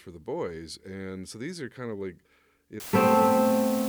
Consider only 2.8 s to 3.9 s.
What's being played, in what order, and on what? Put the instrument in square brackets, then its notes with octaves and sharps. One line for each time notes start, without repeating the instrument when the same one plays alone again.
[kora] A3 B3 C4